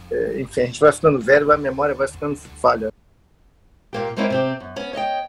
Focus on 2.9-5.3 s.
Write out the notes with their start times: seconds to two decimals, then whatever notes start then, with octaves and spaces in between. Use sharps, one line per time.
3.93 A#2 A#3 G4
4.17 G3 G#3 A#3 C4 C#4 E4
4.30 C3 C4 G4
4.60 F#2
4.76 B3 C#4
4.93 C#5 D#5 E5 G5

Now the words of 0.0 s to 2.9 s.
é, enfim, a gente vai ficando velho, a memória vai ficando falha,